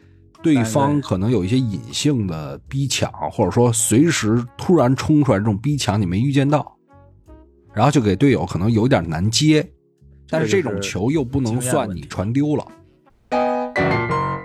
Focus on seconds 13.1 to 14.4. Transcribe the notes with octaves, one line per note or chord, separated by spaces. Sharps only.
B3 D#5 G5 G#5
C#2 F#2 E3 F#4 D5 B6
A#2 A5 C7
F#1 A#4 C6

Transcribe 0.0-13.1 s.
对方可能有一些隐性的逼抢，或者说随时突然冲出来这种逼抢，你没预见到，然后就给队友可能有点难接。但是这种球又不能算你传丢了，